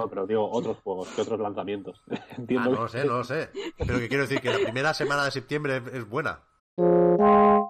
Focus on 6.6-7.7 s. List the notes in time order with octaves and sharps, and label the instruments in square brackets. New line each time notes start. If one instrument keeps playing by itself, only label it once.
[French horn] F3 [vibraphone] G#4 C#5
[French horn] G#3 [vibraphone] F5 G5 C6